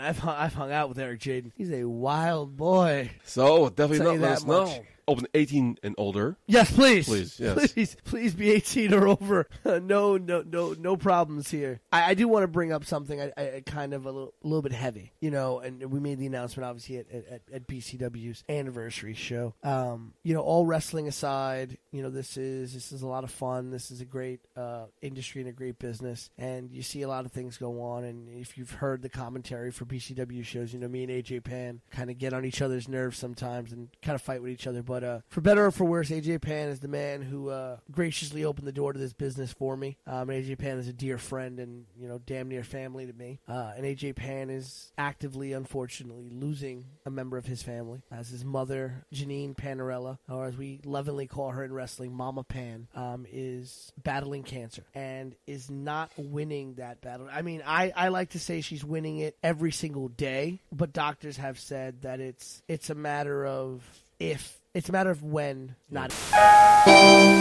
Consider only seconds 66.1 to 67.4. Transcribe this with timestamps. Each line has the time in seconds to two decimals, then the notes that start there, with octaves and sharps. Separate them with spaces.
66.33 D#5 F#5 G#5
66.86 G3 E4 G5